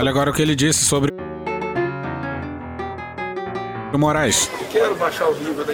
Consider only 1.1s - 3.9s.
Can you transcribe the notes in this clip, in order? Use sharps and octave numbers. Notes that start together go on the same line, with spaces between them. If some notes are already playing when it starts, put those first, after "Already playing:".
Already playing: F#3
D#2
F#3 A4
A4
C#3 F4
E2 D#4
C#4
E1
D4
E1
G4
E1
G#4
F#3 G#4
G4
A#1
G4
A2